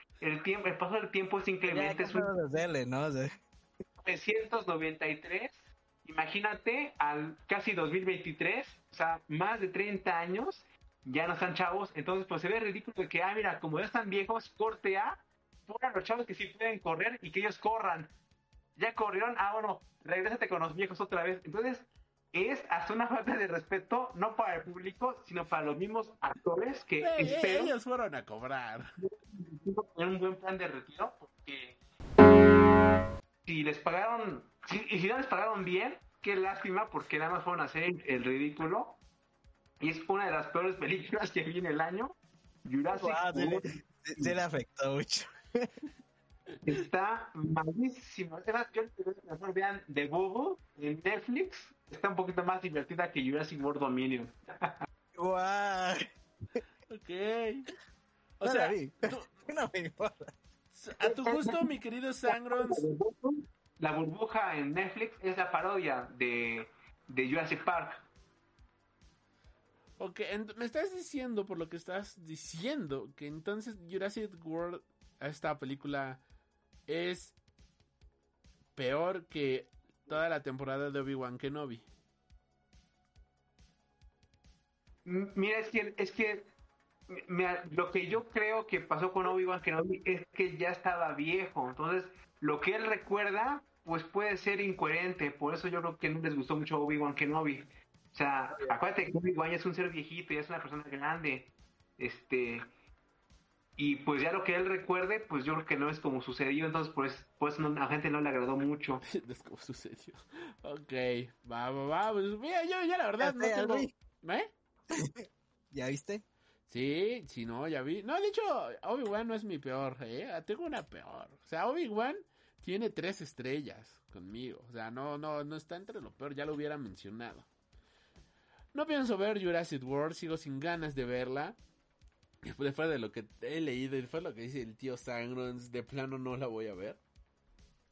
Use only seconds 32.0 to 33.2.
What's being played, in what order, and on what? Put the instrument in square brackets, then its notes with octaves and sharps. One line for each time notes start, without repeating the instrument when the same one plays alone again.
[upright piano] F#2 G#3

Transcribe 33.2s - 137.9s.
si les pagaron si, y si no les pagaron bien qué lástima porque nada más fueron a hacer el, ridículo y es una de las peores películas que vi en el año Jurassic World le- sí le afectó mucho. está malísimo es más, yo mejor vean The Bubble en Netflix está un poquito más divertida que Jurassic World Dominion Guau. Ok. O No sea, vi. No me importa. a tu gusto, mi querido Sangrons. la burbuja en Netflix es la parodia de, de Jurassic Park Ok, me estás diciendo, por lo que estás diciendo, que entonces Jurassic World, esta película, es peor que toda la temporada de Obi-Wan Kenobi. Mira, es que, es que lo que yo creo que pasó con Obi-Wan Kenobi es que ya estaba viejo. Entonces, lo que él recuerda, pues puede ser incoherente. Por eso yo creo que no les gustó mucho Obi-Wan Kenobi. O sea, acuérdate que Obi-Wan es un ser viejito, ya es una persona grande. Este. Y pues ya lo que él recuerde, pues yo creo que no es como sucedió. Entonces, pues, pues no- a la gente no le agradó mucho. es como sucedió. Ok, va, va, va. Pues mira, yo ya la verdad no tengo... ¿Eh? ¿Ya viste? Sí, sí, no, ya vi. No, de hecho, Obi-Wan no es mi peor, ¿eh? Tengo una peor. O sea, Obi-Wan tiene tres estrellas conmigo. O sea, no, no, no está entre lo peor, ya lo hubiera mencionado. No pienso ver Jurassic World, sigo sin ganas de verla. Después de lo que he leído y después de lo que dice el tío Sangrons, de plano no la voy a ver.